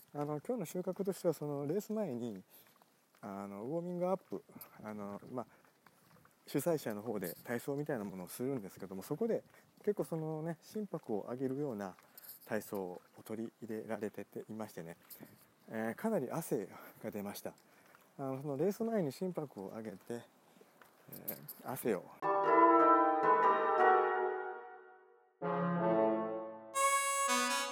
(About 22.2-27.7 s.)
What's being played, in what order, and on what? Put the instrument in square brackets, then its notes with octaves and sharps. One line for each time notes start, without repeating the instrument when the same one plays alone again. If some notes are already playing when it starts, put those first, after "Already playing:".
[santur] G3 A5 C#6
E4 A4 A#4
D#4 D#5 G5
G#3 A4 B4 C#6
G4 A4 D#5 A#5
F#4 G#4 A#4 F#5
[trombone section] C#3 F3
A2 A3
[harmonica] C#5
B3
C#4